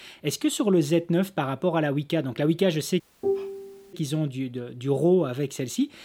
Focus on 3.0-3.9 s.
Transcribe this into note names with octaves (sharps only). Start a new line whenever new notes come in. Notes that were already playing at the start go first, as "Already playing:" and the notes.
G4